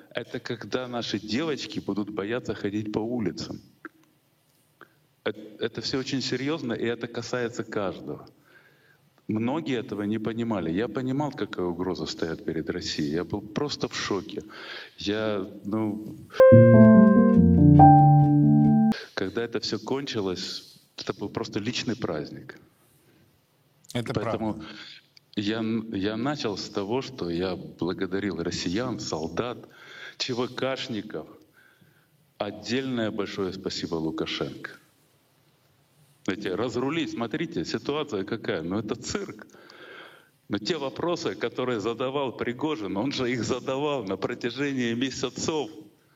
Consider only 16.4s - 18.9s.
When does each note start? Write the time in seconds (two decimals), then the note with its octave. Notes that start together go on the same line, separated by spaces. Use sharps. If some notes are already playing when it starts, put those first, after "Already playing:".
Already playing: C5
16.52 A#2
16.74 A3
16.94 G3
17.16 A#3
17.36 F2
17.58 D3
17.79 D4 G5
18.00 D3
18.22 D3
18.43 A3
18.64 A3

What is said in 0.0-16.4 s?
Это когда наши девочки будут бояться ходить по улицам. Это, это все очень серьезно, и это касается каждого. Многие этого не понимали. Я понимал, какая угроза стоит перед Россией. Я был просто в шоке. Я, ну,